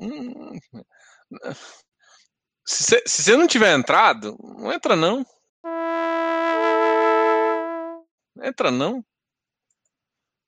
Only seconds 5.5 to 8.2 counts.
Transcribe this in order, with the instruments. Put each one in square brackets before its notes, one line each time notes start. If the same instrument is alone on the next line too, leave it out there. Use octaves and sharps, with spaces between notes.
[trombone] E4
[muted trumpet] A4